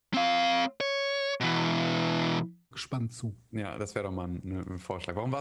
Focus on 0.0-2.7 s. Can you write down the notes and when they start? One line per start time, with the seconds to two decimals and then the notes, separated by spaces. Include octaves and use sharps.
0.14 C4 F5
0.81 C#5
1.41 B2 E3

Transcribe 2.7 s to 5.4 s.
gespannt zu. Ja, das wäre doch mal ein, ein Vorschlag. Warum war